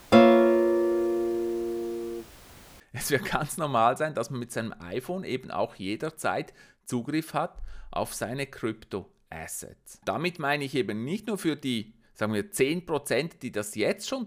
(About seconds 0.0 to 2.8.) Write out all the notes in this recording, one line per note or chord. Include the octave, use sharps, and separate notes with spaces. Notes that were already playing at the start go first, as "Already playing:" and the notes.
A#3 F4 B4 C#5 E5 F5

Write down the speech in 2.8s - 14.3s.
Es wird ganz normal sein, dass man mit seinem iPhone eben auch jederzeit Zugriff hat auf seine Krypto-Assets. Damit meine ich eben nicht nur für die sagen wir 10%, die das jetzt schon